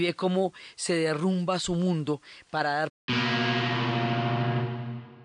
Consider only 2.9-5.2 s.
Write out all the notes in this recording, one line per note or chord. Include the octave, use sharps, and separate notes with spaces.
B2 A#3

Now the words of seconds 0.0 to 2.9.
ve cómo se derrumba su mundo para dar